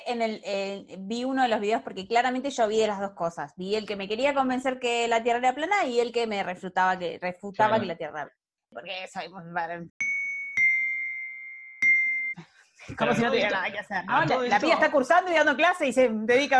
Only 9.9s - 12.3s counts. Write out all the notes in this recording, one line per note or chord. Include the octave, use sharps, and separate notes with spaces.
C#7
C7
C7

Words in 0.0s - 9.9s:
en el, vi uno de los videos, porque claramente yo vi de las dos cosas. Vi el que me quería convencer que la Tierra era plana y el que me refutaba que, refutaba que la Tierra era Porque soy